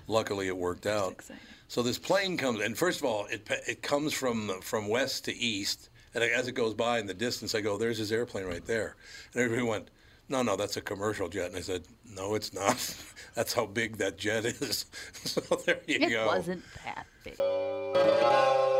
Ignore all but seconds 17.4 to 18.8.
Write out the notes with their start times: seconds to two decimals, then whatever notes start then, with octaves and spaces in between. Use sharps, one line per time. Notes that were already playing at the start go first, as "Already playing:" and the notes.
Already playing: G2 C#5
17.95 A2 C#5
18.04 G#2
18.08 A2 D5
18.21 A#2 C#5
18.30 C3